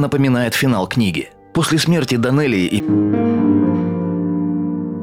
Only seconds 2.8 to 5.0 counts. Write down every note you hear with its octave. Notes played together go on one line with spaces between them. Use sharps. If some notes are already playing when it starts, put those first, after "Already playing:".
Already playing: D#3
G#2
A#3
G2
F3